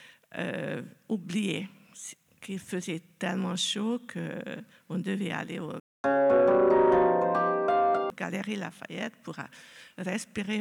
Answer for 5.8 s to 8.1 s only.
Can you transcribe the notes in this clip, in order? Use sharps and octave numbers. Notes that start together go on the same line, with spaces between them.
C#3
B2
G3
D#4
F3
C5
G4
F5
F5